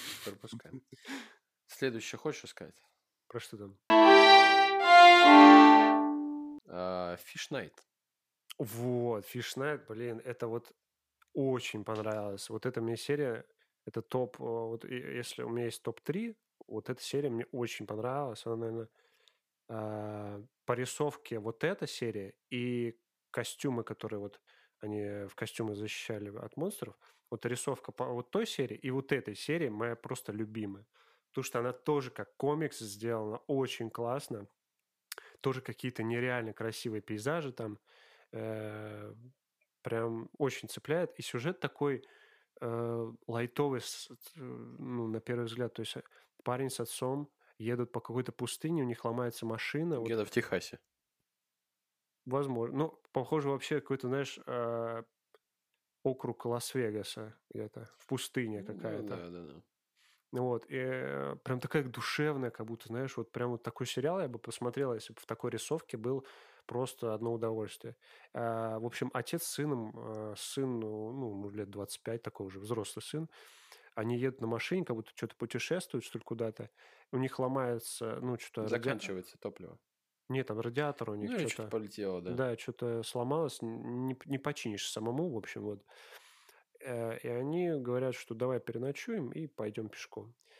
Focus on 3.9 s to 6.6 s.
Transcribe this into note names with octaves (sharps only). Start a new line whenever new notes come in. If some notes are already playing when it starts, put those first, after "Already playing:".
Already playing: A3 E4
G4 G5
F4 F5
A3 D4 G4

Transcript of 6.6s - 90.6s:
Fish Night. Вот, Fish Night, блин, это вот очень понравилось. Вот эта мне серия, это топ, вот если у меня есть топ-3, вот эта серия мне очень понравилась. Она, наверное, а, по рисовке вот эта серия и костюмы, которые вот они в костюмы защищали от монстров, вот рисовка по вот той серии и вот этой серии моя просто любимая. Потому что она тоже как комикс сделана очень классно. Тоже какие-то нереально красивые пейзажи там. Э, прям очень цепляет. И сюжет такой э, лайтовый, ну, на первый взгляд. То есть э, парень с отцом едут по какой-то пустыне, у них ломается машина. Где-то вот. в Техасе. Возможно. Ну, похоже, вообще какой-то, знаешь, э, округ Лас-Вегаса где-то, в пустыне ну какая-то. Ну, да, да, да. Вот, и э, прям такая душевная, как будто, знаешь, вот прям вот такой сериал я бы посмотрел, если бы в такой рисовке был просто одно удовольствие. А, в общем, отец с сыном, а, сын, ну, ну, лет 25, такой уже взрослый сын, они едут на машине, как будто что-то путешествуют, что ли, куда-то. У них ломается, ну, что-то... Заканчивается ради... топливо. Нет, там радиатор у них ну, что-то... что-то полетело, да. Да, что-то сломалось, не, не починишь самому, в общем, вот. Э, и они говорят, что давай переночуем и пойдем пешком.